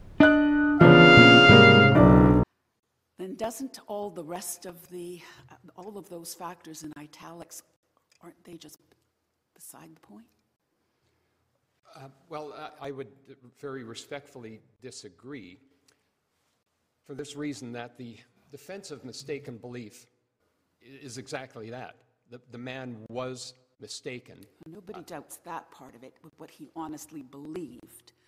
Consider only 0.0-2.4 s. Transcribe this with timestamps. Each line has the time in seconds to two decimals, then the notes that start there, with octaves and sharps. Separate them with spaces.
0.20 D4 D#5 F#6
0.81 C#3 E3 F3 B3 D4 F5
1.16 A#2 A#3 C#4
1.49 G#2 C3 G3 G#3 A#3
1.95 F#1 B1 D4 E4 D5